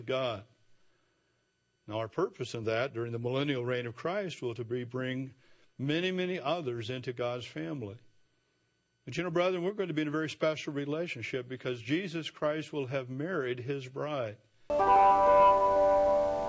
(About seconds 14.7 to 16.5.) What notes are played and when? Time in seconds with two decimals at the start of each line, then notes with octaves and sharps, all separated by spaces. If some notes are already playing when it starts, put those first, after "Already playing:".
Already playing: A3 D4 A4
14.79 G3 G4
14.87 B4
14.95 A4
15.10 D4
15.26 B4
15.43 G3
15.75 D4
16.06 A3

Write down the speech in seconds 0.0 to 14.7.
God. Now, our purpose in that during the millennial reign of Christ will to be bring many, many others into God's family. But you know, brethren, we're going to be in a very special relationship because Jesus Christ will have married his bride.